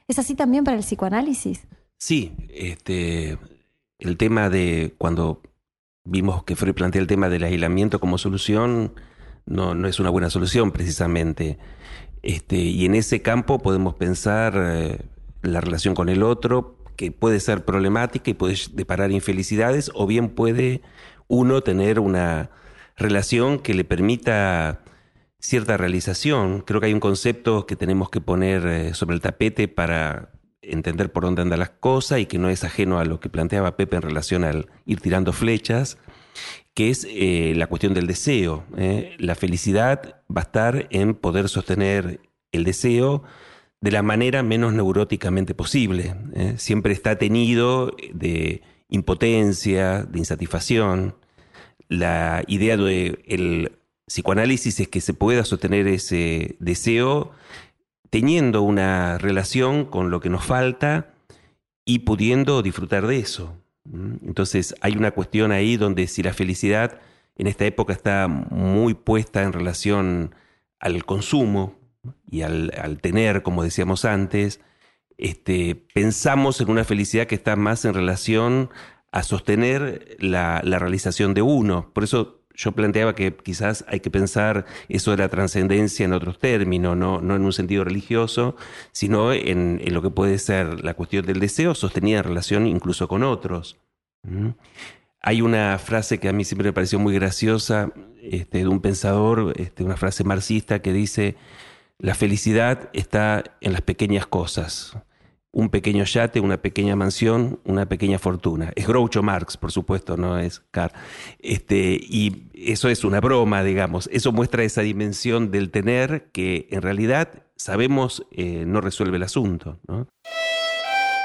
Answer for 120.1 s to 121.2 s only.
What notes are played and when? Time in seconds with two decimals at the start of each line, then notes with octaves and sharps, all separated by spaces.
120.29 E5
120.87 G5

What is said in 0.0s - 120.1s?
¿Es así también para el psicoanálisis? Sí, este, el tema de cuando vimos que Freud plantea el tema del aislamiento como solución, no, no es una buena solución precisamente. Este, y en ese campo podemos pensar eh, la relación con el otro, que puede ser problemática y puede deparar infelicidades, o bien puede uno tener una relación que le permita cierta realización. Creo que hay un concepto que tenemos que poner eh, sobre el tapete para entender por dónde andan las cosas y que no es ajeno a lo que planteaba Pepe en relación al ir tirando flechas, que es eh, la cuestión del deseo. ¿eh? La felicidad va a estar en poder sostener el deseo de la manera menos neuróticamente posible. Siempre está tenido de impotencia, de insatisfacción. La idea del psicoanálisis es que se pueda sostener ese deseo teniendo una relación con lo que nos falta y pudiendo disfrutar de eso. Entonces hay una cuestión ahí donde si la felicidad en esta época está muy puesta en relación al consumo y al, tener, como decíamos antes, este, pensamos en una felicidad que está más en relación a sostener la, realización de uno. Por eso yo planteaba que quizás hay que pensar eso de la trascendencia en otros términos, no, en un sentido religioso, sino en, lo que puede ser la cuestión del deseo sostenida en relación incluso con otros. ¿Mm? Hay una frase que a mí siempre me pareció muy graciosa este, de un pensador, este, una frase marxista que dice, la felicidad está en las pequeñas cosas un pequeño yate, una pequeña mansión, una pequeña fortuna. Es Groucho Marx, por supuesto, no es Carr. Este, y eso es una broma, digamos. Eso muestra esa dimensión del tener que en realidad sabemos eh, no resuelve el asunto.